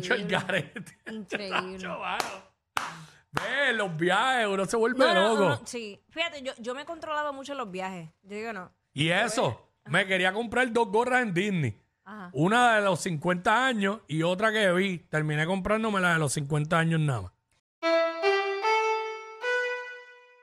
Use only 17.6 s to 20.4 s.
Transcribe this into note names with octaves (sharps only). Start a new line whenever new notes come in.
E4
G4
A4
B4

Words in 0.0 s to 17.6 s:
Hecho el garete. Increíble. Ve, los viajes, uno se vuelve No, no, loco. no, sí. Fíjate, yo, yo me he controlado mucho en los viajes. Yo digo no. Y eso, me quería comprar dos gorras en Disney. Ajá. Una de los 50 años y otra que vi. Terminé comprándome la de los 50 años nada más.